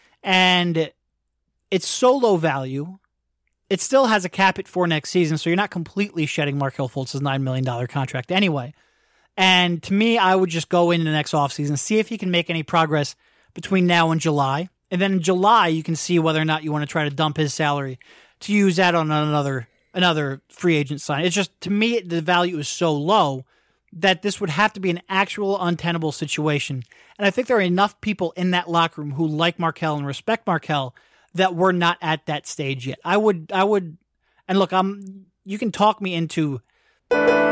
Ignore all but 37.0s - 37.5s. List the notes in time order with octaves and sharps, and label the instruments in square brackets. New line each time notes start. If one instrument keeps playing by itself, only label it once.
[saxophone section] E3 A3 D4 [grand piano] B4
[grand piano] B4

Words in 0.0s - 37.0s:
And it's so low value. It still has a cap it for next season, so you're not completely shedding Markelle Fultz's $9 million contract anyway. And to me, I would just go into the next offseason, see if he can make any progress between now and July. And then in July, you can see whether or not you want to try to dump his salary to use that on another another free agent sign. It's just to me the value is so low that this would have to be an actual untenable situation. And I think there are enough people in that locker room who like Markelle and respect Markelle that we're not at that stage yet. I would, I would, and look, I'm, you can talk me into